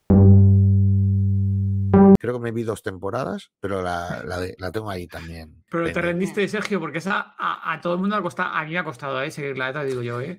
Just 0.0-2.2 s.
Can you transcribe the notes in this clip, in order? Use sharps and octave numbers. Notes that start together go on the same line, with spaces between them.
G2
G3